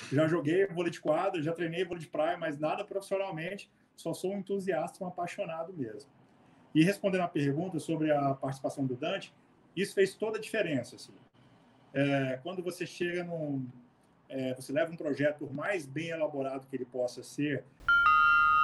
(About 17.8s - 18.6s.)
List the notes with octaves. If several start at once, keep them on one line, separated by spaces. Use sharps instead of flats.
F6
D#6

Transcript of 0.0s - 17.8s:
Já joguei vôlei de quadra, já treinei vôlei de praia, mas nada profissionalmente. Só sou um entusiasta, um apaixonado mesmo. E respondendo a pergunta sobre a participação do Dante, isso fez toda a diferença. Assim. É, quando você chega num, é, você leva um projeto, mais bem elaborado que ele possa ser,